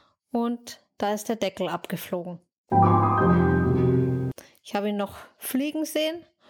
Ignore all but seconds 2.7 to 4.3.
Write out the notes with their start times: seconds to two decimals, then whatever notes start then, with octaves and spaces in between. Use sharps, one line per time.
2.71 G#2 F3 B3 G5 B5
2.82 D6
2.86 G#5 C6
3.02 C6 D#6
3.17 F2 C3 G3 C4 D#4 D#6 G6
3.64 C2 B2 G3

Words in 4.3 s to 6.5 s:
Ich habe ihn noch fliegen sehen